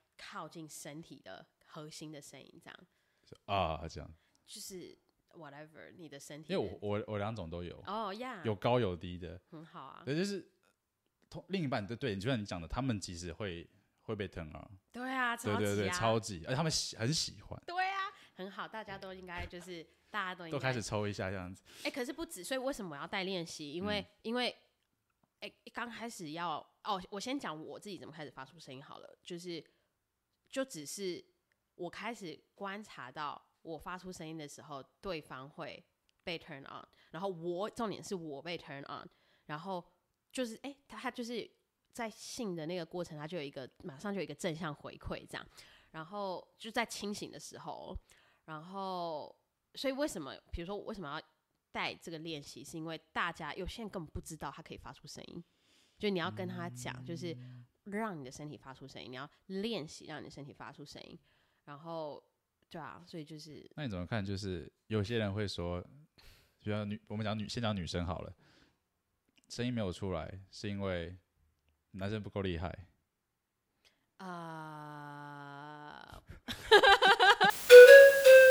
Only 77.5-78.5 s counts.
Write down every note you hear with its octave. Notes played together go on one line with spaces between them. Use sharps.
B4
C#5
C5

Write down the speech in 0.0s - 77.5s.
靠近身体的核心的声音，这样啊，这样就是 whatever 你的身体的，因为我我我两种都有哦呀，oh, yeah. 有高有低的，很好啊。对，就是同另一半对对，就像你讲的，他们其实会 会被 turn 啊，对啊，对对对，超级，而且他们喜很喜欢，对啊，很好，大家都应该就是大家都都开始抽一下这样子。哎、欸，可是不止，所以为什么我要带练习？因为、嗯、因为哎，刚、欸、开始要哦，我先讲我自己怎么开始发出声音好了，就是。就只是我开始观察到，我发出声音的时候，对方会 被 turn on，然后我重点是我被 turn on，然后就是哎，他他就是在性的那个过程，他就有一个马上就有一个正向回馈这样，然后就在清醒的时候，然后所以为什么，比如说为什么要带这个练习，是因为大家有些人根本不知道他可以发出声音，就你要跟他讲，就是。让你的身体发出声音，你要练习让你的身体发出声音，然后，对啊，所以就是，那你怎么看？就是有些人会说，比如女，我们讲女，先讲女生好了，声音没有出来，是因为男生不够厉害。啊、 uh...